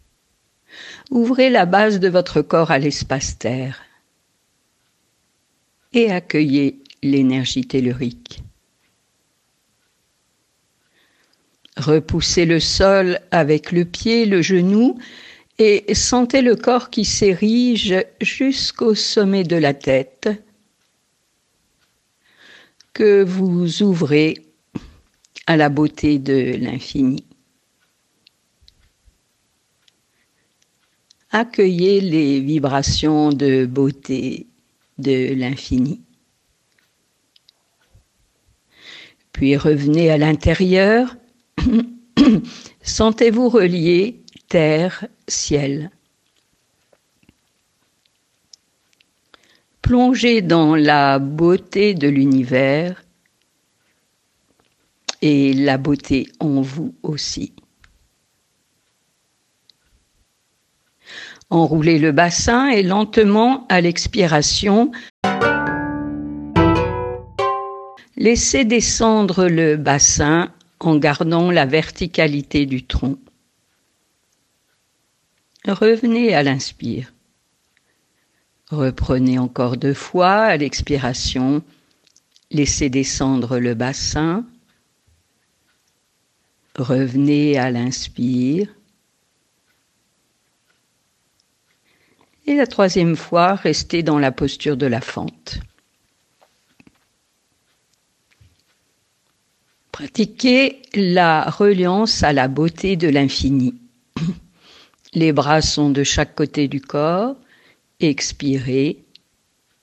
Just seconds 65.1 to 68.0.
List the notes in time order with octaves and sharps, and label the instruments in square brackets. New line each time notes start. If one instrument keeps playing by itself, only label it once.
[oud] D#3 [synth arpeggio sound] G3 C4 F#5
[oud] D2 C#4 D4 [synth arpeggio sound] A#4 [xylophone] D6 F6 F#6
[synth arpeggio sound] A1 [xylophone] G#6
[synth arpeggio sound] A#1 F#2 E3 [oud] E4 G4 B4 [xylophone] A5
[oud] F#3 B4
[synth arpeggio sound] G4 [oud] C#5 [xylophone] G5 C6